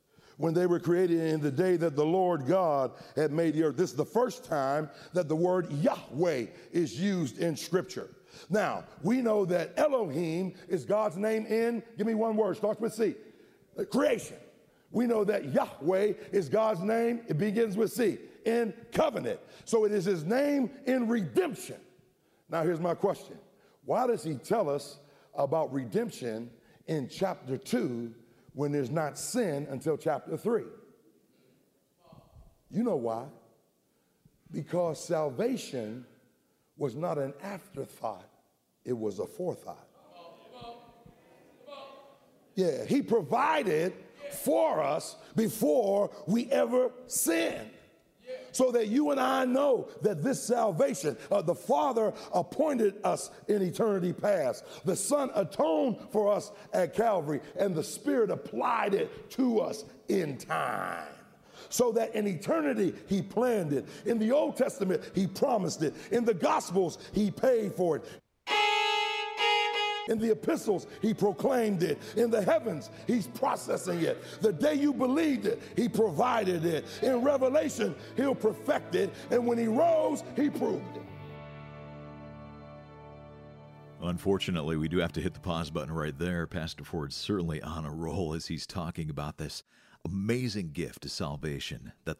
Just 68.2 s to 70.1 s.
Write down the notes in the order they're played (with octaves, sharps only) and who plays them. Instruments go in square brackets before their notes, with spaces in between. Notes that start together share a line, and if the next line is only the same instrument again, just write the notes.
[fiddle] G#4 A4
G#4 A#4
G#4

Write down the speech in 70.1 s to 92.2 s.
In the epistles, he proclaimed it. In the heavens, he's processing it. The day you believed it, he provided it. In Revelation, he'll perfect it. And when he rose, he proved it. Unfortunately, we do have to hit the pause button right there. Pastor Ford's certainly on a roll as he's talking about this amazing gift of salvation that